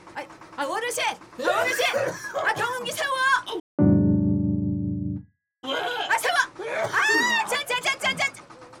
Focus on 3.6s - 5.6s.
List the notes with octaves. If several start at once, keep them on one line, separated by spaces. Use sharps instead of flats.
E2 G#2 C3 F#3 G#3 D4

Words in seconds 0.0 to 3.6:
아, 아 어르신! 아, 어르신! 아 경운기 세워!